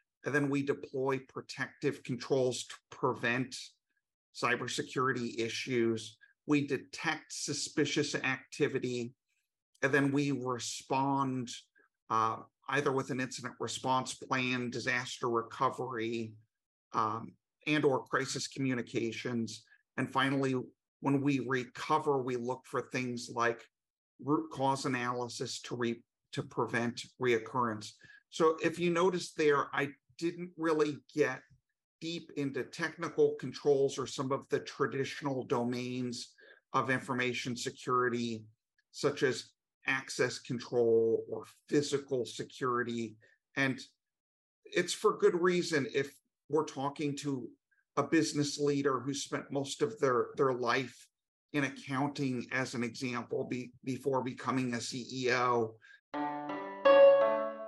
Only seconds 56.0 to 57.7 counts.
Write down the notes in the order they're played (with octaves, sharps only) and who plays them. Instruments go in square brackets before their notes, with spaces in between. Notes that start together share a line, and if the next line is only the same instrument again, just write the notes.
[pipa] D3
G3
D3 C#5
A3